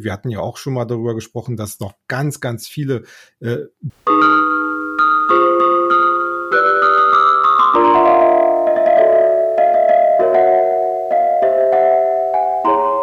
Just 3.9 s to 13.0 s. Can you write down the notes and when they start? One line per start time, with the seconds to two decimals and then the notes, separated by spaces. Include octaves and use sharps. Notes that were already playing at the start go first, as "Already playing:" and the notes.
4.07 D#4 G#4 B4 C#6 D#6
4.22 D#6 F6
4.99 D#6 F6
5.29 F4 G#4 C5 C#6 D#6
5.60 C#6 D#6
5.90 D#6 F6
6.51 G4 B4 D5 E6 F#6
6.82 D#6 F6
6.97 D#6 F6
7.13 D6 E6
7.44 C#6 D#6
7.59 C6 D6
7.74 D4 F4 A#4 D5 A#5 C6
7.84 A#5 C6
7.94 E5 F#5
8.05 D#5 F5
8.21 E5
8.67 D#5
8.76 E5
8.86 D#5 F5
8.97 F#4 A4 D5 E5
9.13 E5
9.58 D#5 F5
9.74 E5
9.89 D#5 F5
10.19 F#4 A#4 C#5 E5
10.34 E5 F#5
11.11 D#5 F5
11.42 G4 C5 E5
11.72 E5 F#5
12.34 F#5 G#5
12.64 E4 G#4 C#5 A#5 C6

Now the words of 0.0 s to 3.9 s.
Wir hatten ja auch schon mal darüber gesprochen, dass noch ganz, ganz viele, äh,